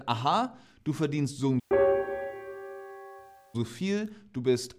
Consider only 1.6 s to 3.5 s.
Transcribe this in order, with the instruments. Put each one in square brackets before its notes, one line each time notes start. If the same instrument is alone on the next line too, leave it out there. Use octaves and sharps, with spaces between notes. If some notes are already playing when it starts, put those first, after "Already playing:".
[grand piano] G4 C#5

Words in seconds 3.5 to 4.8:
so viel, du bist